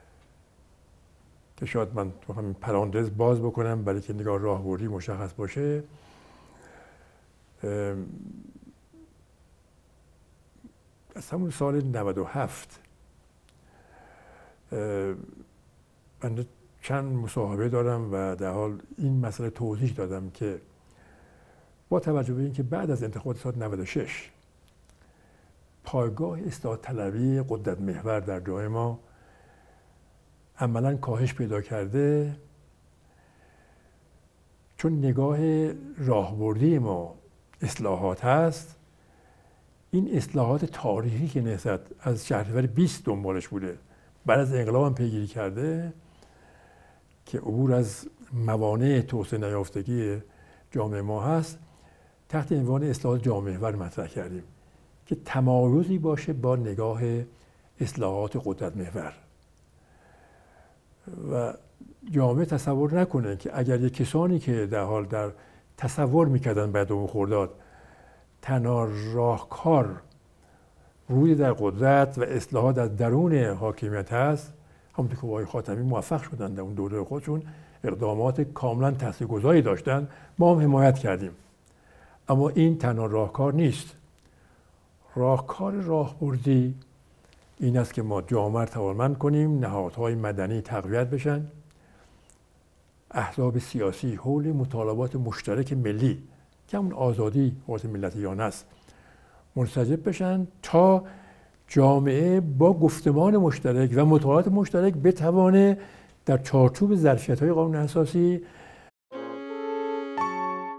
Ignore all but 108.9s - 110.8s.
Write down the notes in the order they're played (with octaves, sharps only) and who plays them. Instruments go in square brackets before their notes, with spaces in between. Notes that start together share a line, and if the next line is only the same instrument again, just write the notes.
[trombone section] A#2 C5 [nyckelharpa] C#4 G#4
[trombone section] A4
[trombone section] F#3 [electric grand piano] A5 C#6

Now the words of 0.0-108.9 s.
که شاید من تو همین پراندز باز بکنم برای که نگاه راهبردی مشخص باشه. از همون سال 97 من چند مصاحبه دارم و در حال این مسئله توضیح دادم که با توجه به اینکه بعد از انتخابات سال 96 پایگاه اصلاح طلبی قدرت محور در جای ما عملا کاهش پیدا کرده چون نگاه راهبردی ما اصلاحات هست این اصلاحات تاریخی که نسبت از شهریور 20 دنبالش بوده بعد از انقلاب هم پیگیری کرده که عبور از موانع توسعه نیافتگی جامعه ما هست تحت عنوان اصلاحات جامعه مطرح کردیم. که تمایزی باشه با نگاه اصلاحات قدرت محور. و جامعه تصور نکنه که اگر یک کسانی که در حال در تصور می‌کردن بعد اون خورداد تنها راهکار روی در قدرت و اصلاحات از درون حاکمیت هست همونطور که آقای خاتمی موفق شدن در اون دوره خودشون اقدامات کاملا تاثیرگذاری داشتن ما هم حمایت کردیم. اما این تنها راهکار نیست. راهکار راهبردی این است که ما جامعه توانمند کنیم نهادهای مدنی تقویت بشن. احزاب سیاسی حول مطالبات مشترک ملی که همون آزادی حوض ملت ایران است منسجب بشن تا جامعه با گفتمان مشترک و مطالعات مشترک بتوانه در چارچوب ظرفیت های قانون اساسی